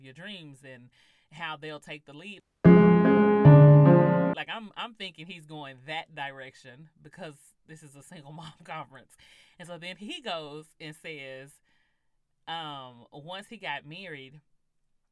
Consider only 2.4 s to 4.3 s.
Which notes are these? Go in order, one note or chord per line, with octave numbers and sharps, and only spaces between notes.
F3 G#3
G#3
D3 D4
F3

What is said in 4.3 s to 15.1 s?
Like i'm i'm thinking he's going that direction because this is a single mom conference. And so then he goes and says um once he got married